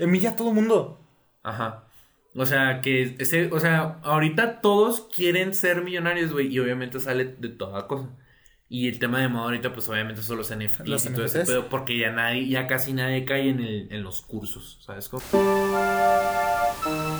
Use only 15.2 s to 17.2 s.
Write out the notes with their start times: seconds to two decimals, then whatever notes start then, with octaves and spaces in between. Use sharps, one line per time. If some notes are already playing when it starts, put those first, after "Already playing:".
15.33 G3 D5 A5
15.74 F5
16.82 D#3 E6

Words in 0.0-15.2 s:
ya todo el mundo. Ajá. O sea, que ese, o sea, ahorita todos quieren ser millonarios, güey, y obviamente sale de toda cosa. Y el tema de moda ahorita, pues obviamente son los NFTs los y todo ese pedo, porque ya nadie, ya casi nadie cae en, el, en los cursos, ¿sabes cómo?